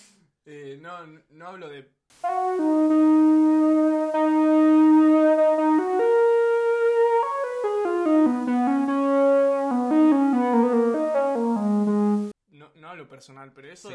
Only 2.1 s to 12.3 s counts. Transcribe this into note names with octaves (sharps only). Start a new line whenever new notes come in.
F4
F#4
D#4
D#4
D#4
D#4
D#4
F#4
A#4
C#5
B4
G#4
F4
D#4
B3
B3
C#4
C#4
B3
D#4
C#4
B3
A#3
B3
A#3
D#4
C#4
A#3
G#3
G#3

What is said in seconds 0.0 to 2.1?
Eh, no, no hablo de.